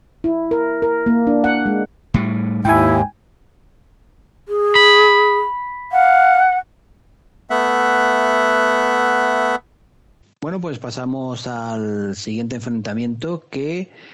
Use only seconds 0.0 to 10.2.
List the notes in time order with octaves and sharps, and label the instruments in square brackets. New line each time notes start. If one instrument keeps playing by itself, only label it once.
[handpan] E4
A#4
A#4
A#3
D4
F#5
G#3
[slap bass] A2 G3
[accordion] D#2 [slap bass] G#2 [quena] E4 [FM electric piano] G5 G#5
[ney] G#4
[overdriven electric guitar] B5
[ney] F5 [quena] F#5
[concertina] A3 B3 E5 F#5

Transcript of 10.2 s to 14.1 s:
Bueno, pues pasamos al siguiente enfrentamiento que